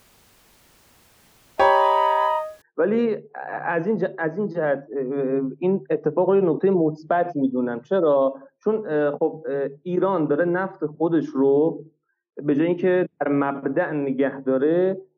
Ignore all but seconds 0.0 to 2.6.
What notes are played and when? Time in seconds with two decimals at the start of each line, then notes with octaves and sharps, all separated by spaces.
1.59 G4 C#5 D#5 A#5 B5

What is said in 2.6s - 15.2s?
ولی از این از این جهت این اتفاق رو نکته مثبت می‌دونم. چرا؟ چون خب ایران داره نفت خودش رو به جای اینکه در مبدع نگه داره